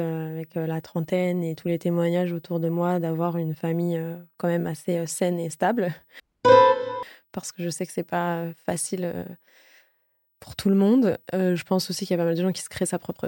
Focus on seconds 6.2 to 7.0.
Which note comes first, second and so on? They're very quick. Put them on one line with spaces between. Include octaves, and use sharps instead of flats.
B4 C5 A4